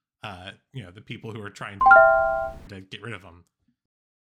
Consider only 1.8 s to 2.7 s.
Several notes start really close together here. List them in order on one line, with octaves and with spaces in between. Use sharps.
C6 G5 F6 E5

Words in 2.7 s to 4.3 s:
to get rid of them